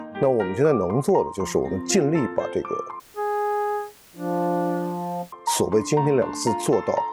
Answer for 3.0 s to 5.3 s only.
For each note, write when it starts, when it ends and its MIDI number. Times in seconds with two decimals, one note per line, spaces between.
3.17 3.86 68
4.15 5.22 53
4.15 5.01 62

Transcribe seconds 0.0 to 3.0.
那我们现在能做的就是我们尽力把这个